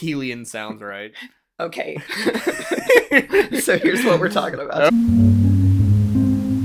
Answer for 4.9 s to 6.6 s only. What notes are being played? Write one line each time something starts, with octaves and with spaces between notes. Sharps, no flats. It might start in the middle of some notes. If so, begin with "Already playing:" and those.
Already playing: A#3
G2
C#4
G#2
C4